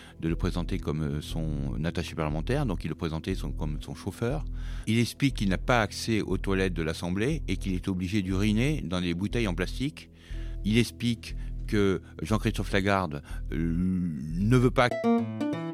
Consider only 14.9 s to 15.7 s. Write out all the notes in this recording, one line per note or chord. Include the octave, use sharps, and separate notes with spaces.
E5
A#3
A2
D4
E3